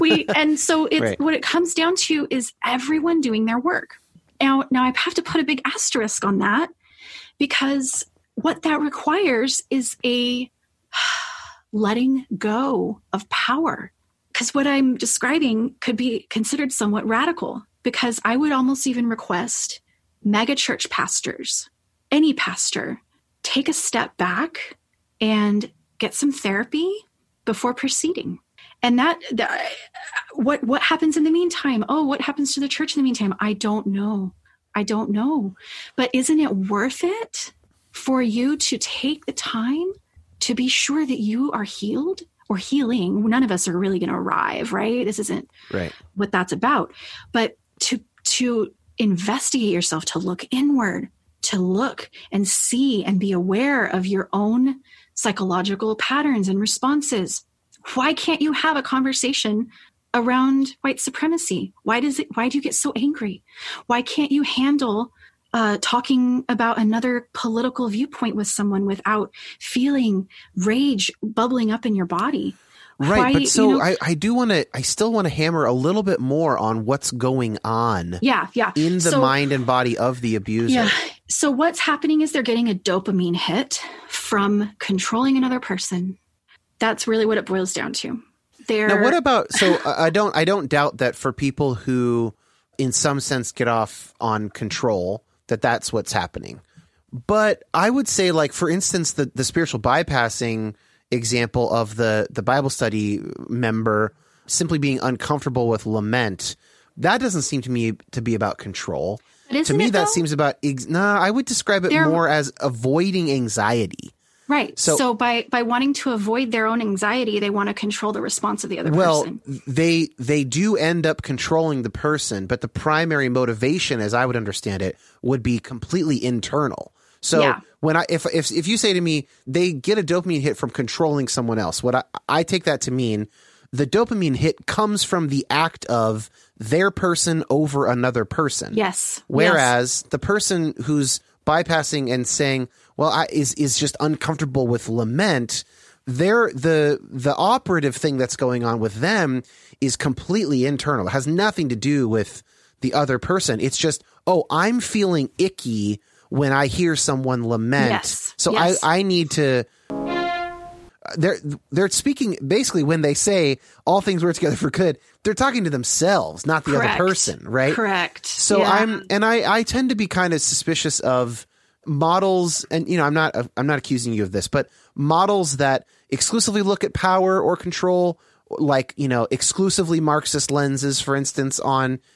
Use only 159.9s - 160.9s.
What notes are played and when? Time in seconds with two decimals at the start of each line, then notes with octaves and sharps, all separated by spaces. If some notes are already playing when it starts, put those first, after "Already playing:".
Already playing: C#3 E3 G#3 C#4
160.08 F4